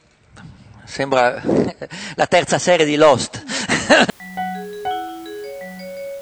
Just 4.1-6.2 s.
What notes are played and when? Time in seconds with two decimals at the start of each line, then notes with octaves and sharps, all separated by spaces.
4.20 F#3
4.37 F#3 F#5
4.55 G#4
4.73 G#4
4.85 F#5
4.91 E4
5.09 E4
5.26 G#4
5.44 C#5
5.61 F#3
5.79 C#5
5.97 C#5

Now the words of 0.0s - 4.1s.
Sembra la terza serie di Lost.